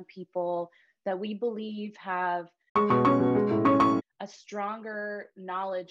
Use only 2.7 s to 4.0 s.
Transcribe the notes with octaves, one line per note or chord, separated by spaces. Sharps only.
G#3 C#6
B2 C#6
C#4 C#6
B2
G#3
A2
C#4 C#6
A2 C#6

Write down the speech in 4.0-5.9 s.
a stronger knowledge